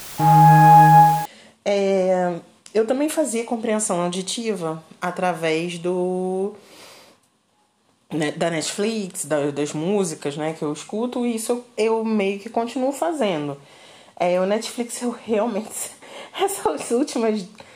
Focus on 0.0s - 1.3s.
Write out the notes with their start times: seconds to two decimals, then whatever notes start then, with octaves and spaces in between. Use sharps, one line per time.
0.19 D#3 G#5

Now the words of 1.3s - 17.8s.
É, eu também fazia compreensão auditiva através do né, da Netflix, da, das músicas, né, que eu escuto, e isso eu meio que continuo fazendo. É, o Netflix eu realmente essas últimas